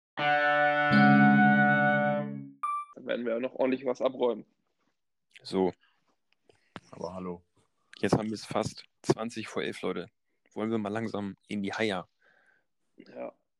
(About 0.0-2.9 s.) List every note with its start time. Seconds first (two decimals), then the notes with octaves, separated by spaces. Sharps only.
0.19 D3 F#5
0.91 C#3 G#3 C#4
2.63 D6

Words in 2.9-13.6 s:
Dann werden wir auch noch ordentlich was abräumen. So. Aber hallo. Jetzt haben wir es fast 20 vor 11, Leute. Wollen wir mal langsam in die Haier? Ja.